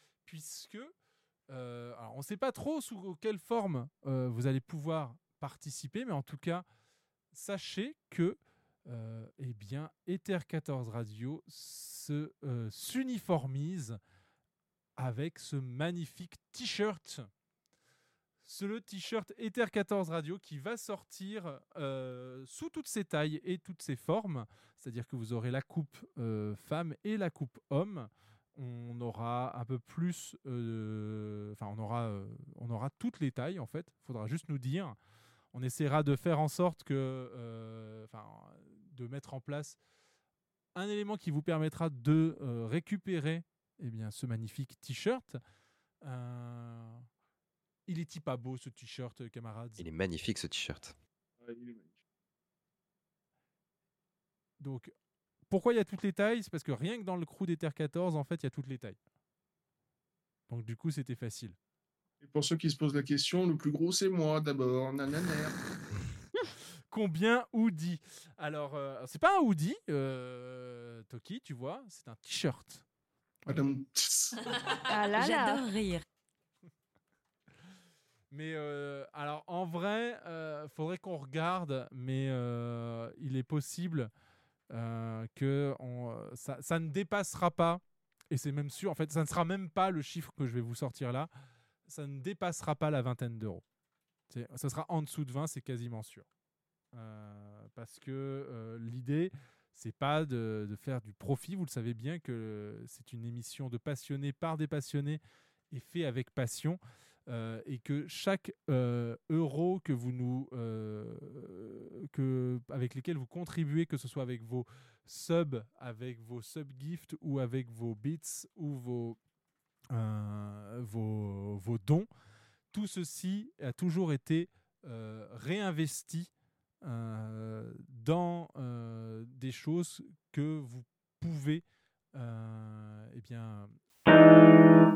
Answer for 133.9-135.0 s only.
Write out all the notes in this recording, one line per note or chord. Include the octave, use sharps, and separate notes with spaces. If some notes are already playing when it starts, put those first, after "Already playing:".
E3 G#3 D4 D#4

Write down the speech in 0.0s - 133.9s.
puisque euh, alors on ne sait pas trop sous quelle forme vous allez pouvoir participer, mais en tout cas, sachez que eh bien, Ether 14 Radio se s'uniformise avec ce magnifique t-shirt. C'est le t-shirt Ether 14 Radio qui va sortir euh, sous toutes ses tailles et toutes ses formes. C'est-à-dire que vous aurez la coupe euh, femme et la coupe homme. On aura un peu plus, euh, enfin on aura, on aura toutes les tailles en fait. Il faudra juste nous dire. On essaiera de faire en sorte que, enfin, de mettre en place un élément qui vous permettra de récupérer eh bien, ce magnifique t-shirt. Euh, il est pas beau ce t-shirt, camarades. Il est magnifique ce t-shirt. Donc, pourquoi il y a toutes les tailles? C'est parce que rien que dans le crew d'Ether 14, en fait, il y a toutes les tailles. Donc, du coup, c'était facile. Et pour ceux qui se posent la question, le plus gros c'est moi d'abord. Nanana. Combien hoodie Alors, euh, c'est pas un hoodie, euh, Toki, tu vois, c'est un t-shirt. Madame. Ah. J'adore rire. Mais euh, alors, en vrai, euh, faudrait qu'on regarde, mais euh, il est possible euh, que ça, ne dépassera pas, et c'est même sûr, en fait, ça ne sera même pas le chiffre que je vais vous sortir là, ça ne dépassera pas la vingtaine d'euros. Ça sera en dessous de 20, c'est quasiment sûr. Parce que l'idée, c'est pas de, de faire du profit. Vous le savez bien que c'est une émission de passionnés par des passionnés et fait avec passion. euh, et que chaque euh, euro que vous nous, euh, que, avec lesquels vous contribuez, que ce soit avec vos subs, avec vos sub-gifts ou avec vos bits ou vos, vos, vos dons, tout ceci a toujours été réinvesti dans des choses que vous pouvez euh, eh bien,